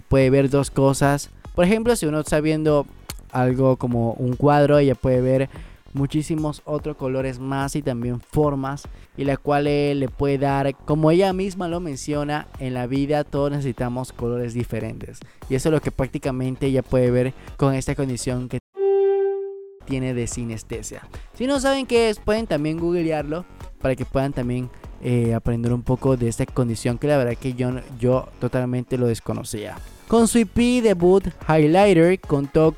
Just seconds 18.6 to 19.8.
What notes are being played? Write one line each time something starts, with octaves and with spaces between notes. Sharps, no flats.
G4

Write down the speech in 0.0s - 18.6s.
puede ver dos cosas. Por ejemplo, si uno está viendo algo como un cuadro, ella puede ver muchísimos otros colores más y también formas y la cual le puede dar, como ella misma lo menciona, en la vida todos necesitamos colores diferentes y eso es lo que prácticamente ella puede ver con esta condición que